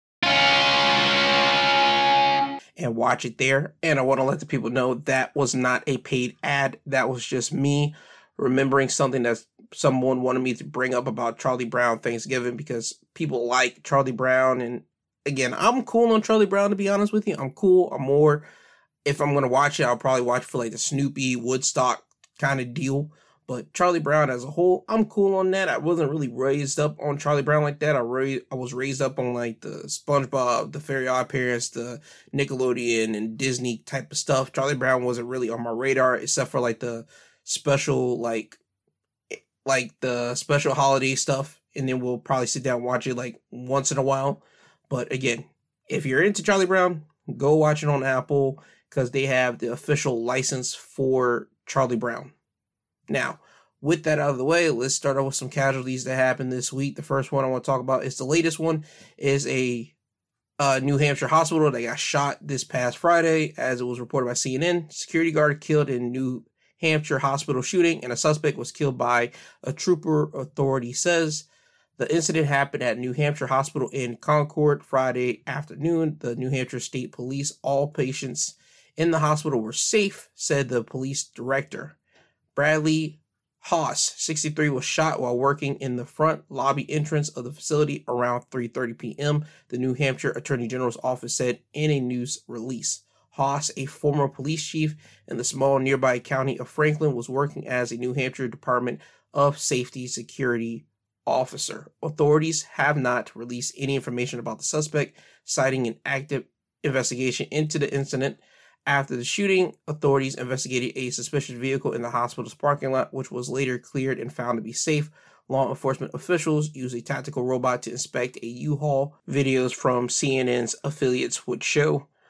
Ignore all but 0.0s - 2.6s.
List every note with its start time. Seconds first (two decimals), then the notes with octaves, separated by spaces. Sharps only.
0.23 C#4 F4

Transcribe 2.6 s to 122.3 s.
and watch it there. And I want to let the people know that was not a paid ad. That was just me remembering something that someone wanted me to bring up about Charlie Brown Thanksgiving because people like Charlie Brown. And again, I'm cool on Charlie Brown, to be honest with you. I'm cool. I'm more if I'm gonna watch it, I'll probably watch for like the Snoopy Woodstock kind of deal. But Charlie Brown as a whole, I'm cool on that. I wasn't really raised up on Charlie Brown like that. I ra- I was raised up on like the SpongeBob, the Fairy Odd Parents, the Nickelodeon and Disney type of stuff. Charlie Brown wasn't really on my radar except for like the special like eh, like the special holiday stuff and then we'll probably sit down and watch it like once in a while. But again, if you're into Charlie Brown, go watch it on Apple because they have the official license for Charlie Brown. Now, with that out of the way, let's start off with some casualties that happened this week. The first one I want to talk about is the latest one is a uh, New Hampshire hospital that got shot this past Friday, as it was reported by CNN. Security guard killed in New Hampshire hospital shooting, and a suspect was killed by a trooper. Authority says the incident happened at New Hampshire Hospital in Concord Friday afternoon. The New Hampshire State Police, all patients in the hospital were safe, said the police director. Bradley Haas, 63, was shot while working in the front lobby entrance of the facility around 3:30 p.m. The New Hampshire Attorney General's office said in a news release. Haas, a former police chief in the small nearby county of Franklin, was working as a New Hampshire Department of Safety Security officer. Authorities have not released any information about the suspect, citing an active investigation into the incident. After the shooting, authorities investigated a suspicious vehicle in the hospital's parking lot, which was later cleared and found to be safe. Law enforcement officials used a tactical robot to inspect a U-Haul. Videos from CNN's affiliates would show.